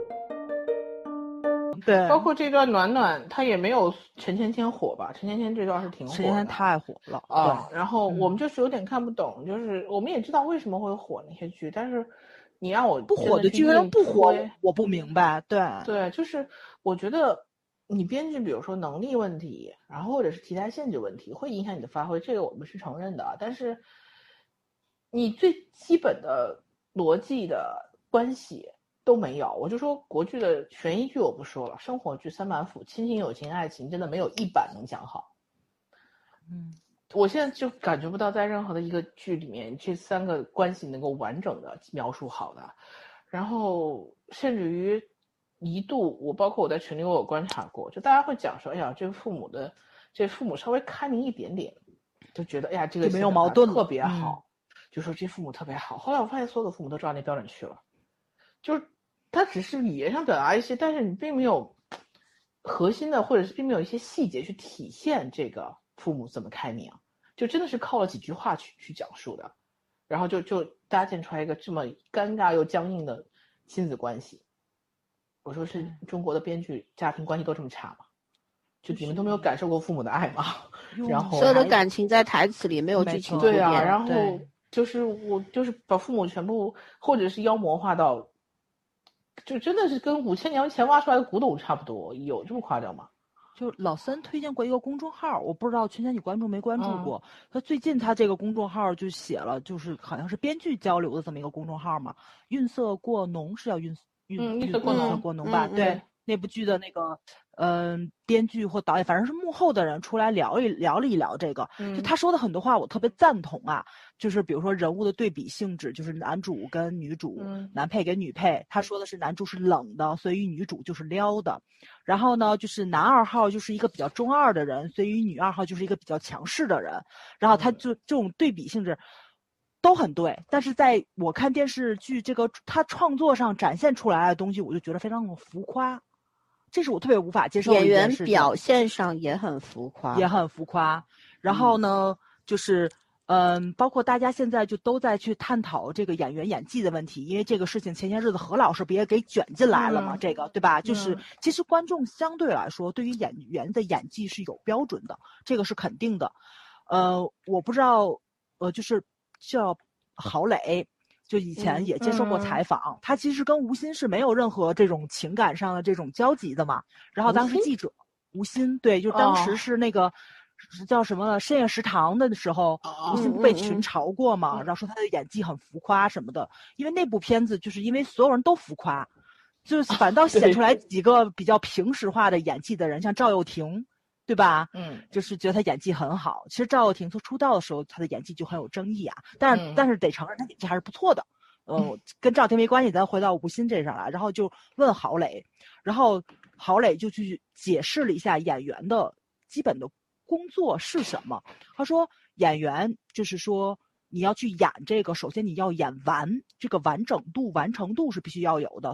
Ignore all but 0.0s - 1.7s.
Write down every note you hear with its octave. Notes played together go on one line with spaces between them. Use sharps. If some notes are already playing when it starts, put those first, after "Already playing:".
Already playing: A#4
F5
D4 D#5
D5
A#4 D#5
D4
D4 D5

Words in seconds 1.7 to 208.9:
对，包括这段暖暖，他也没有陈芊芊火吧？陈芊芊这段是挺火，陈芊芊太火了啊。然后我们就是有点看不懂，就是我们也知道为什么会火那些剧，但是你让我不火的剧为什么不火？我不明白。对对，就是我觉得。你编剧，比如说能力问题，然后或者是题材限制问题，会影响你的发挥，这个我们是承认的。但是，你最基本的逻辑的关系都没有。我就说国剧的悬疑剧我不说了，生活剧三板斧，亲情、友情、爱情，真的没有一版能讲好。嗯，我现在就感觉不到在任何的一个剧里面，这三个关系能够完整的描述好的。然后，甚至于。一度，我包括我在群里，我有观察过，就大家会讲说，哎呀，这个父母的，这父母稍微开明一点点，就觉得，哎呀，这个没有矛盾，特别好，就说这父母特别好。后来我发现，所有的父母都照那标准去了，就是他只是语言上表达一些，但是你并没有核心的，或者是并没有一些细节去体现这个父母怎么开明，就真的是靠了几句话去去讲述的，然后就就搭建出来一个这么尴尬又僵硬的亲子关系。我说是中国的编剧家庭关系都这么差吗？就你们都没有感受过父母的爱吗？然后所有的感情在台词里没有剧情对啊，然后就是我就是把父母全部或者是妖魔化到，就真的是跟五千年前挖出来的古董差不多，有这么夸张吗？就老三推荐过一个公众号，我不知道圈圈你关注没关注过？他最近他这个公众号就写了，就是好像是编剧交流的这么一个公众号嘛，运色过浓是要韵。嗯，绿色过农，过浓吧，对，那部剧的那个，嗯，编剧或导演，反正是幕后的人出来聊一聊了一聊这个，就他说的很多话，我特别赞同啊。就是比如说人物的对比性质，就是男主跟女主，男配跟女配，他说的是男主是冷的，所以女主就是撩的。然后呢，就是男二号就是一个比较中二的人，所以女二号就是一个比较强势的人。然后他就这种对比性质都很对，但是在我看电视剧这个他创作上展现出来的东西，我就觉得非常的浮夸。这是我特别无法接受的演员表现上也很浮夸，也很浮夸。然后呢，就是嗯，包括大家现在就都在去探讨这个演员演技的问题，因为这个事情前些日子何老师不也给卷进来了吗？这个对吧？就是其实观众相对来说对于演员的演技是有标准的，这个是肯定的。呃，我不知道，呃，就是叫郝蕾。就以前也接受过采访，他其实跟吴昕是没有任何这种情感上的这种交集的嘛。然后当时记者吴昕对，就当时是那个叫什么深夜食堂的时候，吴昕被群嘲过嘛，然后说他的演技很浮夸什么的。因为那部片子就是因为所有人都浮夸，就是反倒 显出来几个比较平实化的演技的人，像赵又廷，对吧？嗯，就是觉得他演技很好。其实赵又廷从出道的时候，他的演技就很有争议啊。但是但是得承认，他演技还是不错的。嗯，跟赵又廷没关系，咱回到吴昕这上来，然后就问郝蕾，然后郝蕾就去解释了一下演员的基本的工作是什么。他说，演员就是说你要去演这个，首先你要演完，这个完整度、完成度是必须要有的。